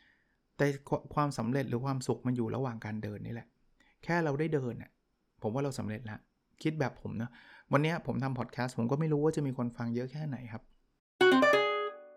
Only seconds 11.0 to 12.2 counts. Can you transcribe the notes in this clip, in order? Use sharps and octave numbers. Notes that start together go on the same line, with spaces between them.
F#4
C4
D5
G#4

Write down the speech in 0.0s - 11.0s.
แต่ความสำเร็จหรือความสุขมันอยู่ระหว่างการเดินนี่แหละแค่เราได้เดินน่ยผมว่าเราสำเร็จล้วคิดแบบผมนะวันนี้ผมทำพอดแคสต์ผมก็ไม่รู้ว่าจะมีคนฟังเยอะแค่ไหนครับ